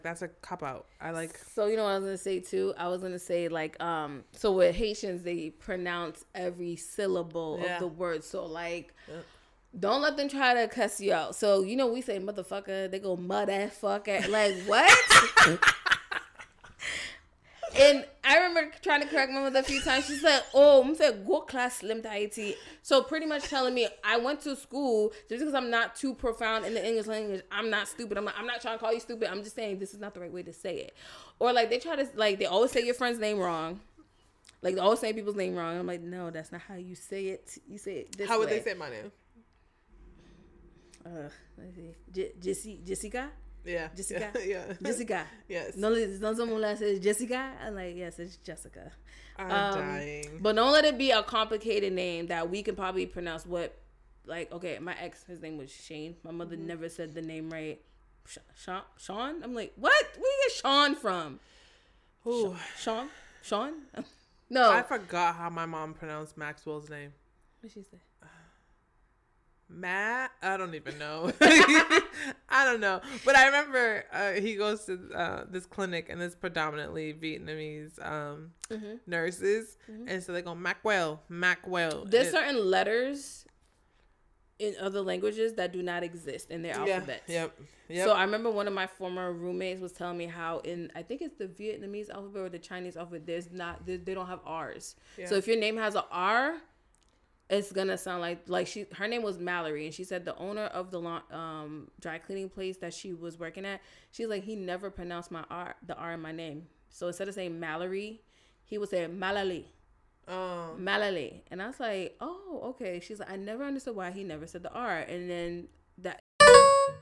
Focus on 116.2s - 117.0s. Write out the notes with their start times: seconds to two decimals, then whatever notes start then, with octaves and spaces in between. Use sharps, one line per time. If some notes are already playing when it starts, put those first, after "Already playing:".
116.40 D5
116.47 B4
116.54 C#5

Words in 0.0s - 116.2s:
that's a cop out. I like. So you know what I was gonna say too? I was gonna say like um so with Haitians they pronounce every syllable Yeah. of the word. So like Yeah. don't let them try to cuss you out. So you know we say motherfucker, they go motherfucker. Like what? And I remember trying to correct my mother a few times. She said, "Oh, I'm saying go class slim Tahiti." So pretty much telling me I went to school just because I'm not too profound in the English language. I'm not stupid. I'm not, I'm not trying to call you stupid. I'm just saying this is not the right way to say it. Or like they try to like they always say your friend's name wrong. Like they always say people's name wrong. I'm like, no, that's not how you say it. You say it this How would way. they say my name? Uh, let's see. J- Jessica, Yeah. Jessica? Yeah. Jessica. Yes. No, don't someone that says Jessica. I'm like, yes, it's Jessica. I'm Um, dying. But don't let it be a complicated name that we can probably pronounce. What, like, okay, my ex, his name was Shane. My mother Mm-hmm. never said the name right. Sean, Sean. I'm like, what? Where you get Sean from? Ooh, Sean, Sean. no, I forgot how my mom pronounced Maxwell's name. what she say? Matt, I don't even know. I don't know, but I remember uh, he goes to uh, this clinic and it's predominantly Vietnamese um, Mm-hmm. nurses, and so they go Macwell, Macwell. There's It- certain letters in other languages that do not exist in their yeah, alphabets. Yep, yep. So I remember one of my former roommates was telling me how in I think it's the Vietnamese alphabet or the Chinese alphabet. There's not they, they don't have R's. Yeah. So if your name has a R, it's gonna sound like like she her name was Mallory and she said the owner of the um dry cleaning place that she was working at she's like he never pronounced my R the R in my name. So instead of saying Mallory, he would say Malali. um, Malali. And I was like, oh, okay. She's like, I never understood why he never said the R. And then that,